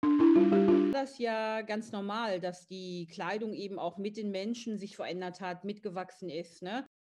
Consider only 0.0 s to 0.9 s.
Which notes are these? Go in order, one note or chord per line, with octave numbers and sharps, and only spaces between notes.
D4
D4 E4
G3 F4
G3 G4
D4 F4